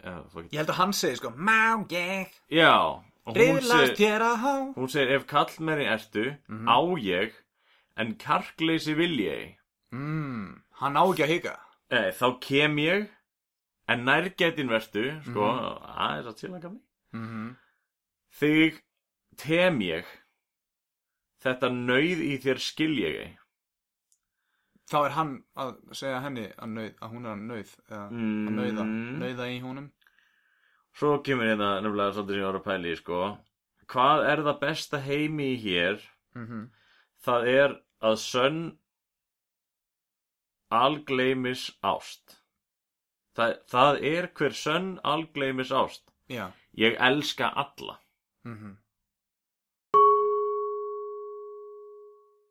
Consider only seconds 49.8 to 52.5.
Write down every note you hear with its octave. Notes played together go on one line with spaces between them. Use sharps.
G#4 C#6